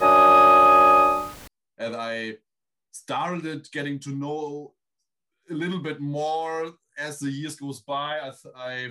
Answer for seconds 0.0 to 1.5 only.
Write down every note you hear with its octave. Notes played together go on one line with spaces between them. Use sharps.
F#2 D4 G#5 D#6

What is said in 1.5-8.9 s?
and I started getting to know a little bit more as the years goes by. I, th- I